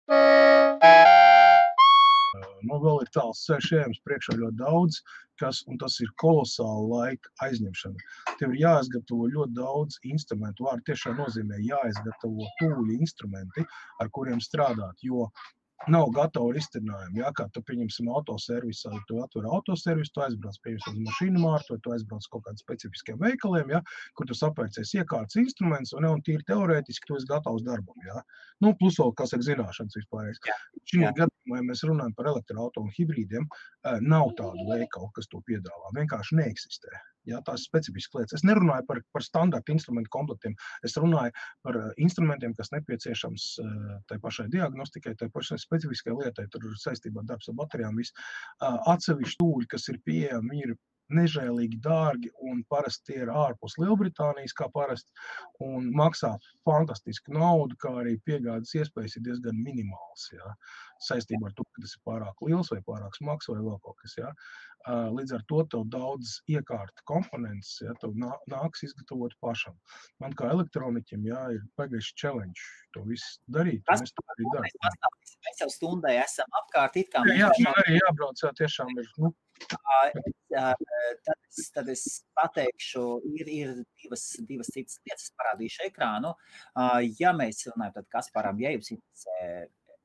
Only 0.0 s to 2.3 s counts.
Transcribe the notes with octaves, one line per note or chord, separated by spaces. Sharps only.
C#4 D#5
E5 G#5
F5 G5
C#6